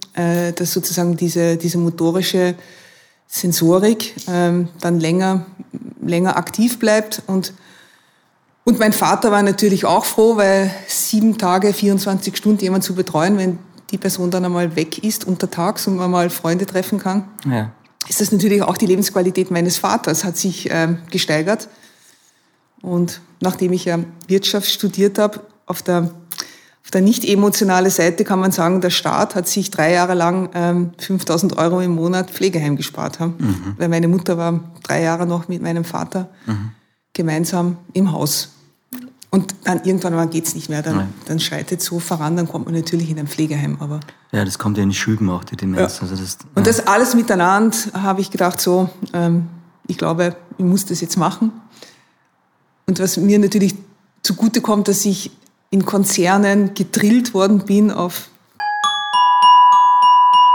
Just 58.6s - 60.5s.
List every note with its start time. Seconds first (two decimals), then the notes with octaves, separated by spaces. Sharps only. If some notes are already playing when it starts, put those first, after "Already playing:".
Already playing: G#5 G#6
58.84 D6
59.13 B5
59.42 B5
59.72 D6
60.02 B5
60.34 B5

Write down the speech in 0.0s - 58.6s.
äh, dass sozusagen diese, diese motorische Sensorik ähm, dann länger, länger aktiv bleibt und und mein Vater war natürlich auch froh, weil sieben Tage, 24 Stunden jemand zu betreuen, wenn die Person dann einmal weg ist untertags und man mal Freunde treffen kann, ja. ist das natürlich auch die Lebensqualität meines Vaters hat sich äh, gesteigert. Und nachdem ich ja Wirtschaft studiert habe, auf der, auf der nicht emotionale Seite kann man sagen, der Staat hat sich drei Jahre lang ähm, 5000 Euro im Monat Pflegeheim gespart. Haben. Mhm. Weil meine Mutter war drei Jahre noch mit meinem Vater mhm. gemeinsam im Haus. Und dann irgendwann mal geht's nicht mehr, dann, dann schreitet so voran, dann kommt man natürlich in ein Pflegeheim. Aber ja, das kommt ja in Schüben auch, die Demenz. Ja. Also das, Und das alles miteinander habe ich gedacht, so, ähm, ich glaube, ich muss das jetzt machen. Und was mir natürlich zugute kommt, dass ich in Konzernen gedrillt worden bin auf